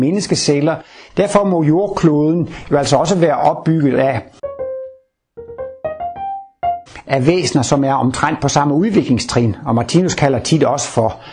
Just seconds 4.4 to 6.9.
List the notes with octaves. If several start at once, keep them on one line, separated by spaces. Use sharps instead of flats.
C#5
C5
A#4
A#4
C5
D#5
F5
G5
F5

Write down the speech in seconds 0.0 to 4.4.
menneskeceller. Derfor må jordkloden jo altså også være opbygget af,